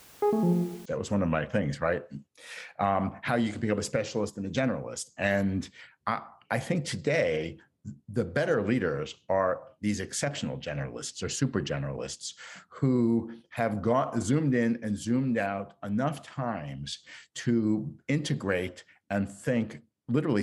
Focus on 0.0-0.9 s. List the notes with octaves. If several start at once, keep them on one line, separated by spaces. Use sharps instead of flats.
G#4
A3
F3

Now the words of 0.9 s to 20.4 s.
That was one of my things, right? Um, how you can become a specialist and a generalist. And I, I think today the better leaders are these exceptional generalists or super generalists who have got zoomed in and zoomed out enough times to integrate and think literally